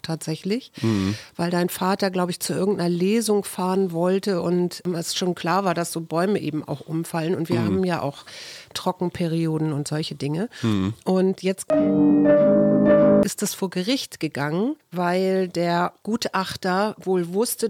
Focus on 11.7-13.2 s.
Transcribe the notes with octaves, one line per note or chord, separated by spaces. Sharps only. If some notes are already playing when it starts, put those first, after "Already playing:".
Already playing: D3 D#5
G3 A#3
D3
G3 A#3
D#3 D5
G#3 C4
D#3
G#3 C4
D#3 D5
G#3 C4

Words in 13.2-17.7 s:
ist das vor Gericht gegangen, weil der Gutachter wohl wusste,